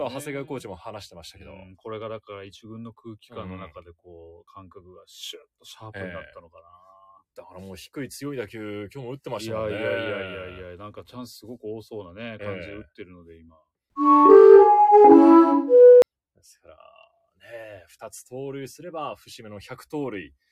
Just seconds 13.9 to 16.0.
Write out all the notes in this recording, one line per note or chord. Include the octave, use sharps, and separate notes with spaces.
D4 C#6
G4 A4
G#5
G#4 G#5
C#4 E4
B4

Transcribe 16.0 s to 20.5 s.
ですから、ね、二つ盗塁すれば、節目の100盗塁、